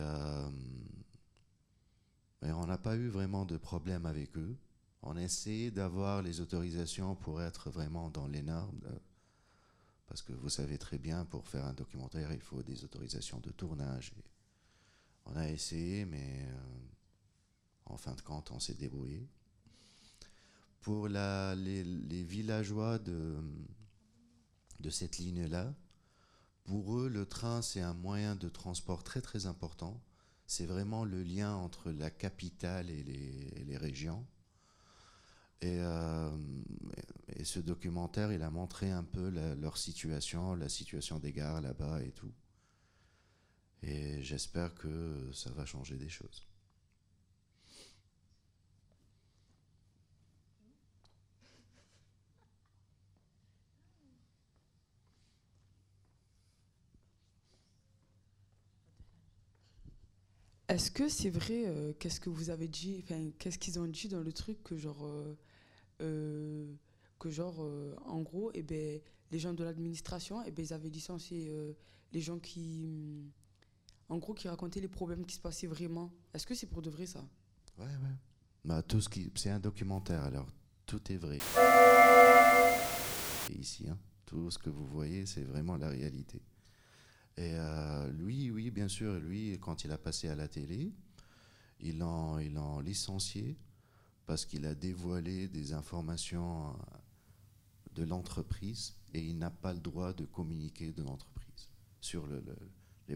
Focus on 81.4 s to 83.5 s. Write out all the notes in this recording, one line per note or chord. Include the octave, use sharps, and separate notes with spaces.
B3 C4 B4 D5 E5 F5